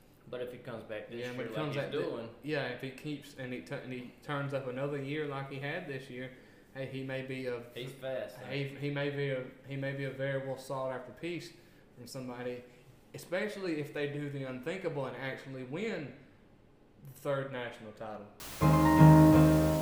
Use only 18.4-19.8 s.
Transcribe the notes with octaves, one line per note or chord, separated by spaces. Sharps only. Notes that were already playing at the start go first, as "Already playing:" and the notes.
D#2 D#3 G#3 C4 C6
C6
A#5
D#2 D#3 G#3 C4
D#2 D#3 C4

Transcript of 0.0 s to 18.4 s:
But if he comes back this Yeah, year like comes he's doing, Yeah, if he keeps and he, t- and he turns up another year like he had this year, hey, he may be a he's fast. he, he may be a he may be a very well sought after piece from somebody, especially if they do the unthinkable and actually win the third national title.